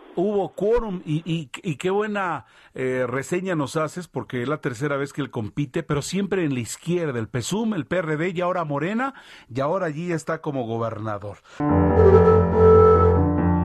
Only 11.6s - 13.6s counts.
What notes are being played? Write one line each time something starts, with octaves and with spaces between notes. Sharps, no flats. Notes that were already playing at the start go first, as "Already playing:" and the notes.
Already playing: D3
F1
F1
A4
G4
F1 A4
A4
F1
F1 A4
F1
F2
D3
F2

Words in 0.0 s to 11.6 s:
hubo quórum y, y, qué buena eh, reseña nos haces porque es la tercera vez que él compite, pero siempre en la izquierda, el PESUM, el PRD y ahora Morena y ahora allí está como gobernador.